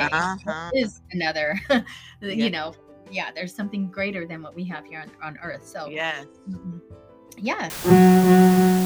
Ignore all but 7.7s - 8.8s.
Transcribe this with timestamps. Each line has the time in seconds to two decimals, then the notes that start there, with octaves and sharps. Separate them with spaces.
7.86 F#3
8.26 F#3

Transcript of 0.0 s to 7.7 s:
uh-huh. is another you yeah. know yeah there's something greater than what we have here on, on earth so yes mm-hmm. yeah